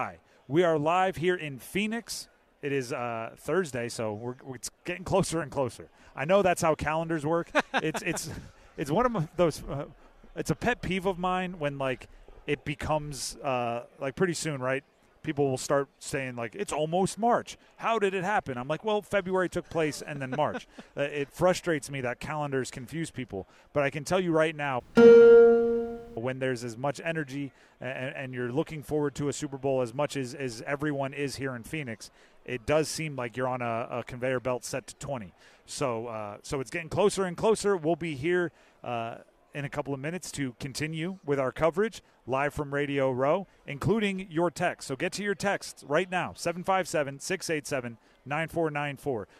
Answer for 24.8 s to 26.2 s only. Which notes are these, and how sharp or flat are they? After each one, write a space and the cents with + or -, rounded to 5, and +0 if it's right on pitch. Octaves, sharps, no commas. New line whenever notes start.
A#3 +0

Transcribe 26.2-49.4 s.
when there's as much energy and, and you're looking forward to a Super Bowl as much as, as everyone is here in Phoenix, it does seem like you're on a, a conveyor belt set to 20. So, uh, so it's getting closer and closer. We'll be here. Uh, in a couple of minutes to continue with our coverage live from Radio Row, including your text. So get to your texts right now 757 687 9494.